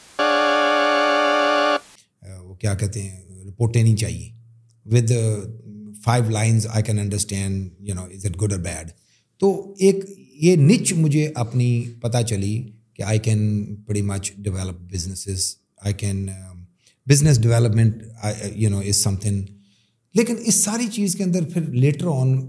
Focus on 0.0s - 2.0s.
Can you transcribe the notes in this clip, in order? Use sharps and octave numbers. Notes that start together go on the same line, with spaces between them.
D4 G#4 C#5 D5 F5 F#5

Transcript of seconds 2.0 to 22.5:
وہ کیا کہتے ہیں رپورٹیں نہیں چاہیے with five lines I can understand you know is it good a bad تو ایک یہ نچ مجھے اپنی پتہ چلی کہ I can pretty much develop businesses I can business development you know is something لیکن اس ساری چیز کے اندر پھر لیٹر آن